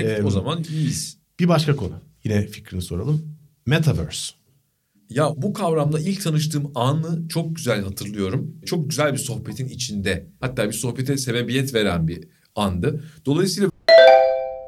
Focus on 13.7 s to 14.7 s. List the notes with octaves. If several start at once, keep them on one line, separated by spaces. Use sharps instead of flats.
E5
C5
G5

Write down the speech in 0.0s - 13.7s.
Ee, o zaman iyiyiz. bir başka konu. Yine fikrini soralım. Metaverse. Ya bu kavramla ilk tanıştığım anı çok güzel hatırlıyorum. Çok güzel bir sohbetin içinde. Hatta bir sohbete sebebiyet veren bir andı. Dolayısıyla